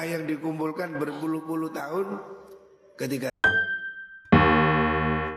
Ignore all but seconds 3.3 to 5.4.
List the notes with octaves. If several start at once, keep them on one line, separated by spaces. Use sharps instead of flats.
G6
D#2